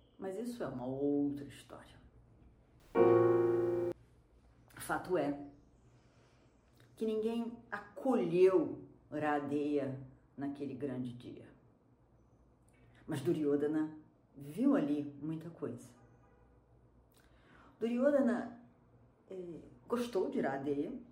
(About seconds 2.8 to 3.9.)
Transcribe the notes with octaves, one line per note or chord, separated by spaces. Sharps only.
A#2 F3 C4 F#4 A#4